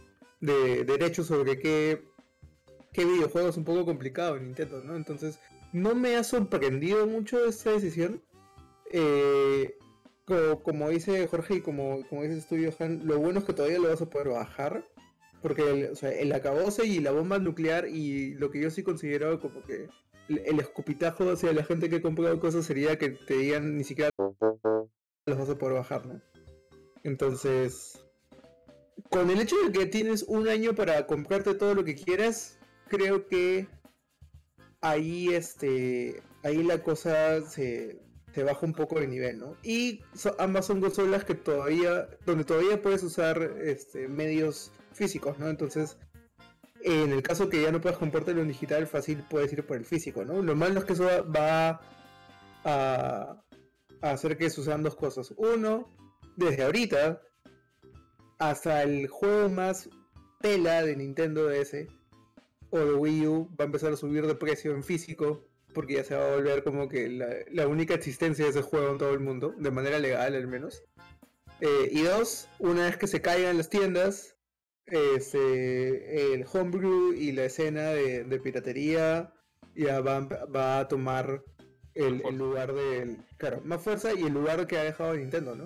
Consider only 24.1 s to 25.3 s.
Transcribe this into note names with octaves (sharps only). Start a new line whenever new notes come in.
G2
A2
A2